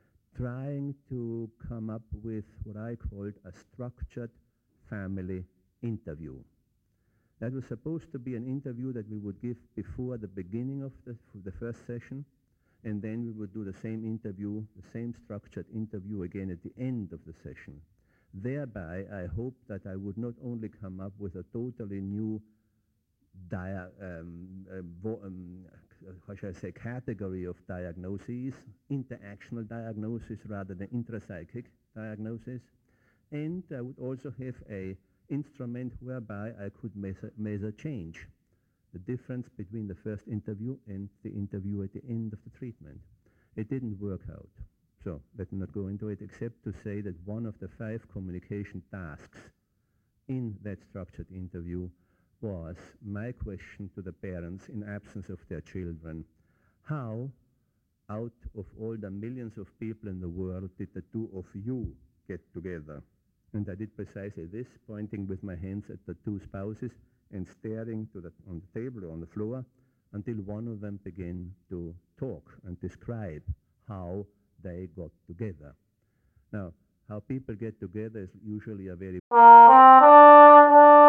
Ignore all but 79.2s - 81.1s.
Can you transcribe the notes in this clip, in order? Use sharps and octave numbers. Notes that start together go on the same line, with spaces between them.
A#3
C4
D4
D4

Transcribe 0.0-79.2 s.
trying to come up with what I called a structured family interview. That was supposed to be an interview that we would give before the beginning of the, the first session, and then we would do the same interview, the same structured interview again at the end of the session. Thereby, I hope that I would not only come up with a totally new dia um, uh, um, how shall I say, category of diagnoses, interactional diagnosis rather than intrapsychic diagnosis, and I would also have a instrument whereby I could measure, measure change, the difference between the first interview and the interview at the end of the treatment. It didn't work out. So let me not go into it except to say that one of the five communication tasks in that structured interview was my question to the parents in absence of their children. How, out of all the millions of people in the world, did the two of you get together? And I did precisely this, pointing with my hands at the two spouses and staring to the, on the table or on the floor until one of them began to talk and describe how they got together. Now, how people get together is usually a very